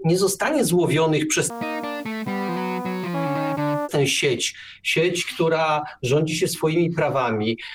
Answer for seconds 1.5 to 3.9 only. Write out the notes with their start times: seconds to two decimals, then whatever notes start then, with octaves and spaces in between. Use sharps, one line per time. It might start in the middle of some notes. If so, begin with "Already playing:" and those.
Already playing: A#3
1.62 D#4
1.83 D4
2.06 A3
2.27 G3 B3
2.48 F3
2.56 F#3
2.85 F#3
3.03 F3
3.14 E3 C#4
3.26 D3
3.35 D#3
3.57 D3 D4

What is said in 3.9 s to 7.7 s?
tę sieć, sieć, która rządzi się swoimi prawami,